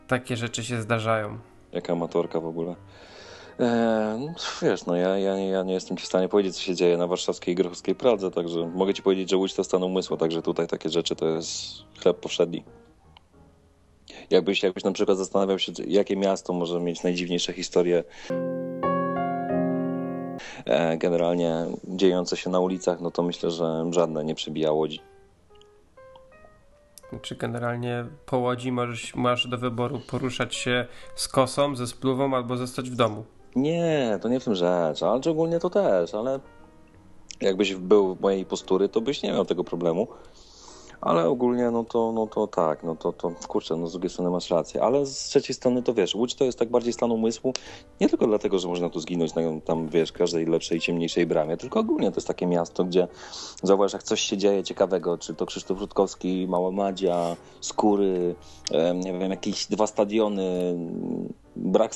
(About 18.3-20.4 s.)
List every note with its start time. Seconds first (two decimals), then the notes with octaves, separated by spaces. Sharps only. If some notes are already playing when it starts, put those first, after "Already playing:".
Already playing: C3 F3 C4 C5
18.83 C3 F3 C4 C#5
19.16 F5
19.49 C3 F3 C4 D#5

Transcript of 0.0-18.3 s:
takie rzeczy się zdarzają. Jaka amatorka w ogóle. Eee, wiesz, no ja, ja, ja nie jestem ci w stanie powiedzieć, co się dzieje na warszawskiej i grochowskiej Pradze, także mogę ci powiedzieć, że Łódź to stan umysłu, także tutaj takie rzeczy to jest chleb powszedni. Jakbyś, jakbyś na przykład zastanawiał się, jakie miasto może mieć najdziwniejsze historie